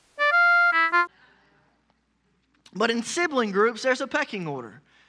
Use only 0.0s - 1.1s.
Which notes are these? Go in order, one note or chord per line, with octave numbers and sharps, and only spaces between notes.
D5
F5
E4
F4